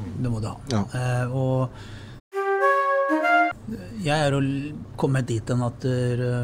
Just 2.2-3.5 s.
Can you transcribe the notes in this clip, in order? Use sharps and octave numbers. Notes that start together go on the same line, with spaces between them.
G4
C#5
D#4
F5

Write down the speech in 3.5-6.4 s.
jeg er jo kommet dit hen at